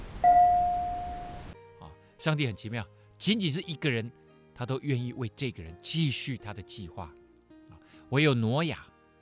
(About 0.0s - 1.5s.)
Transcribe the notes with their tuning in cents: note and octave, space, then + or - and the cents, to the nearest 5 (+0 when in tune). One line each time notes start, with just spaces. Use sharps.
F5 +30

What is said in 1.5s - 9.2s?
啊，上帝很奇妙，仅仅是一个人，他都愿意为这个人继续他的计划啊。唯有挪亚